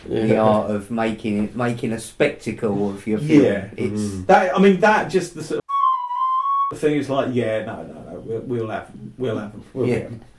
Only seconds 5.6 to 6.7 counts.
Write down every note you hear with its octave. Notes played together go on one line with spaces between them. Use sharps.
C#6
C6
B5
B5
C6
C#6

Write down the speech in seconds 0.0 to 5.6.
the art of making it, making a spectacle of your film. Yeah. It's Mm. That I mean, that just the sort